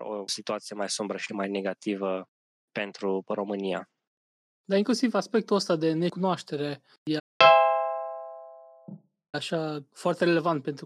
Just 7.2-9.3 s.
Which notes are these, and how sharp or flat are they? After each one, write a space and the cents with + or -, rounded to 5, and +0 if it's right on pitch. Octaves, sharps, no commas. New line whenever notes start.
C5 +0 E5 +0 G#5 -35